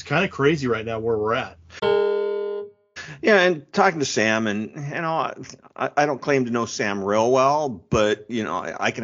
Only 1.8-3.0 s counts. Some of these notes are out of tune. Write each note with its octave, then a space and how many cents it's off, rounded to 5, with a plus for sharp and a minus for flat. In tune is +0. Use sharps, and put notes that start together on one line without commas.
G#3 -30 A4 +35